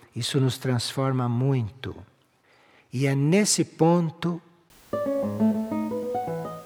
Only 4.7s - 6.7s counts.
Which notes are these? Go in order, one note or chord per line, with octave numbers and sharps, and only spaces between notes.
D5
C#4
G#2
A3
A3
D#4
B4
B3
F#5
E3
D#5